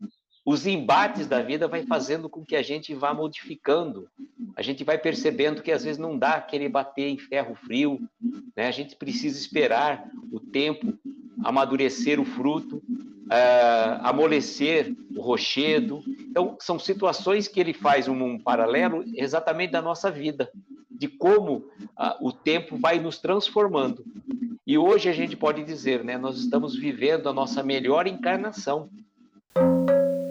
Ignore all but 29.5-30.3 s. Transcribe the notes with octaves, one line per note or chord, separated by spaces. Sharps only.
F3 C4 C5
C#5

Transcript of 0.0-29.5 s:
os embates da vida vai fazendo com que a gente vá modificando. A gente vai percebendo que às vezes não dá querer bater em ferro frio, né? A gente precisa esperar o tempo amadurecer o fruto, uh, amolecer o rochedo. Então, são situações que ele faz um, um paralelo exatamente da nossa vida, de como uh, o tempo vai nos transformando. E hoje a gente pode dizer, né, nós estamos vivendo a nossa melhor encarnação.